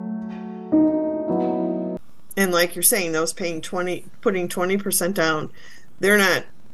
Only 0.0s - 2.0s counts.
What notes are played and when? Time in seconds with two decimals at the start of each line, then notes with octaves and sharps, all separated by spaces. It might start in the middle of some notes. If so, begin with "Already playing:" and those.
Already playing: F#3 A3
0.72 D#4
1.28 F#3 B3 E4